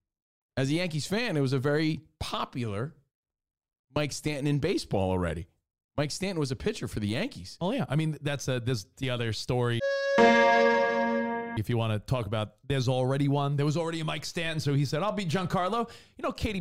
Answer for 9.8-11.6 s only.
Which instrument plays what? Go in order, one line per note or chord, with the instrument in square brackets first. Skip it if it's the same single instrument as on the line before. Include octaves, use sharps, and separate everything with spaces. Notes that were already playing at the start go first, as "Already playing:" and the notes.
Already playing: [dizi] C#5
[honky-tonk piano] A#3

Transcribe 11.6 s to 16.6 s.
If you want to talk about, there's already one. There was already a Mike Stanton, so he said, "I'll be Giancarlo." You know, Katy